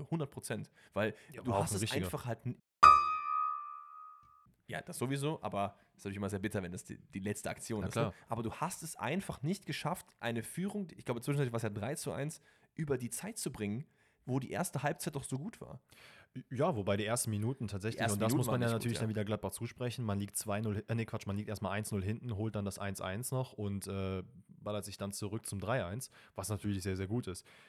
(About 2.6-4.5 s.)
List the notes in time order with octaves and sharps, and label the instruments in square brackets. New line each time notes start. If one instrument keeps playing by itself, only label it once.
[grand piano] D6 D#6